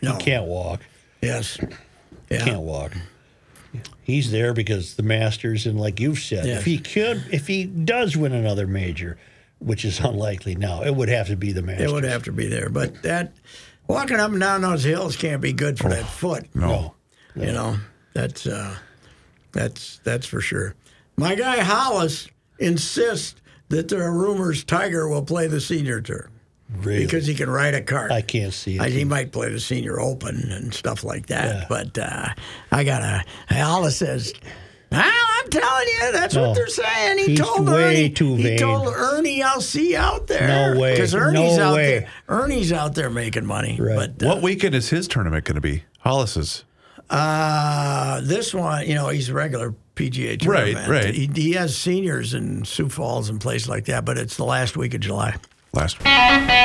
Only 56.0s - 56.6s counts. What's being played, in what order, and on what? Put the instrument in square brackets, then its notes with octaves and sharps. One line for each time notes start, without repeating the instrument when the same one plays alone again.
[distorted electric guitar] C#4
B3
C#4
B3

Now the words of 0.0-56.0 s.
No. he can't walk. Yes. Yeah. Can't walk. He's there because the Masters, and like you've said, Yes. if he could, if he does win another major, which is unlikely now, it would have to be the Masters. It would have to be there. But that walking up and down those hills can't be good for that foot. No. You know, that's uh, that's that's for sure. My guy Hollis insists that there are rumors Tiger will play the senior tour Really? because he can ride a cart. I can't see I- it. he might play the senior open and stuff like that. Yeah. But uh, I gotta. Hollis says. Well, I'm telling you, that's No. what they're saying. He He's told way Ernie. too he told Ernie, "I'll see you out there." No way. Because Ernie's No out way. there. Ernie's out there making money. Right. But uh, What weekend is his tournament going to be? Hollis's. uh, this one, you know, he's a regular PGA Tour Right, right. He, he has seniors in Sioux Falls and places like that, but it's the last week of July Last